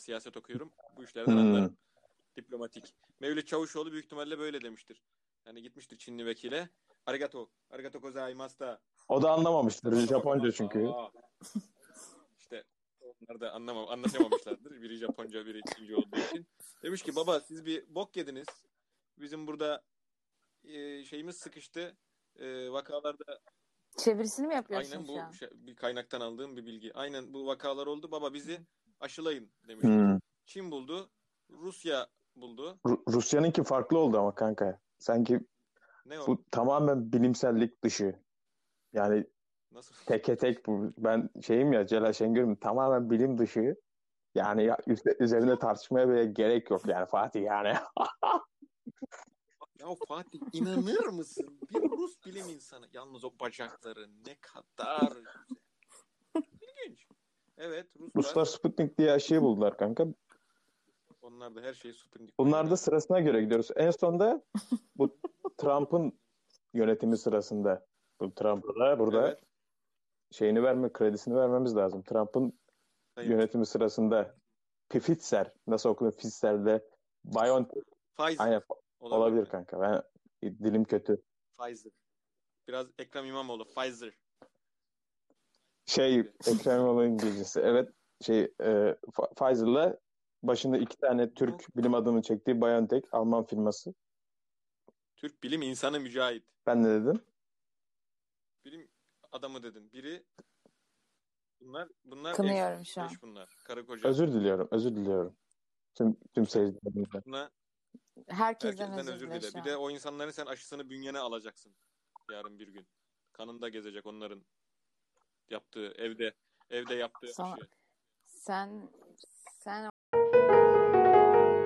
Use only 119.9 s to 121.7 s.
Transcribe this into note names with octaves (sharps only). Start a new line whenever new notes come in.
A#4
B4
G#4
A#4
G#4
F#4
F#4
G#4
A#4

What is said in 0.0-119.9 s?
siyaset okuyorum. Bu işlerden Hmm. anlarım. Diplomatik. Mevlüt Çavuşoğlu büyük ihtimalle böyle demiştir. Hani gitmiştir Çinli vekile. Arigato. Arigato gozaimasu da. O da anlamamıştır. Japonca çünkü. İşte onlar da anlamam, anlaşamamışlardır. Biri Japonca, biri Çince olduğu için. Demiş ki baba siz bir bok yediniz. Bizim burada e, şeyimiz sıkıştı. E, vakalarda Çevirisini mi yapıyorsun aynen şu an? bu şey- bir kaynaktan aldığım bir bilgi. Aynen bu vakalar oldu. Baba bizi aşılayın demiş. Hmm. Çin buldu. Rusya buldu. Ru- Rusya'nınki farklı oldu ama kanka. Sanki Ne o? bu tamamen bilimsellik dışı. Yani Nasıl? teke tek bu. Ben şeyim ya Celal Şengör'üm tamamen bilim dışı. Yani ya, üzerinde tartışmaya bile gerek yok yani Fatih yani. Ya Fatih inanır mısın? Bir Rus bilim insanı. Yalnız o bacakları ne kadar güzel. İlginç. Evet Ruslar. Ruslar Sputnik diye aşıyı buldular kanka. Onlar da her şeyi Sputnik. Bunlar da sırasına göre gidiyoruz. En sonda bu Trump'ın yönetimi sırasında bu Trump'a da burada Evet. şeyini verme, kredisini vermemiz lazım. Trump'ın yönetimi sırasında Pfizer, nasıl okunuyor Pfizer'de BioNTech, Pfizer. aynen Olabilir. olabilir kanka. Ben dilim kötü. Pfizer. Biraz Ekrem İmamoğlu. Pfizer. Şey Ekrem İmamoğlu İngilizcesi. Evet şey e, Pfizer'la başında iki tane Türk bilim adamı çektiği BioNTech Alman firması. Türk bilim insanı Mücahit. Ben ne dedim? Bilim adamı dedin. Biri bunlar bunlar Kınıyorum eş, şu an. eş bunlar. Karı koca. Özür diliyorum. Özür diliyorum. Tüm, tüm seyircilerimizden. Buna Herkesten, herkesten özür özür dile Bir de o insanların sen aşısını bünyene alacaksın yarın bir gün. Kanında gezecek onların yaptığı evde evde yaptığı Sonra- aşı. Sen sen